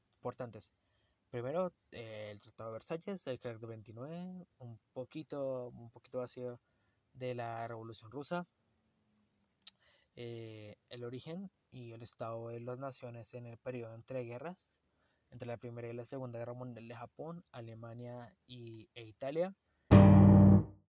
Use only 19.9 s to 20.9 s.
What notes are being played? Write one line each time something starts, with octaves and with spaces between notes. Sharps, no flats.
B1 G2 D#3 G3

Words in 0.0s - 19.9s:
importantes. Primero, eh, el Tratado de Versalles, el de 29, un poquito, un poquito vacío de la Revolución Rusa, eh, el origen y el estado de las naciones en el periodo entre guerras, entre la Primera y la Segunda Guerra Mundial de Japón, Alemania y, e Italia.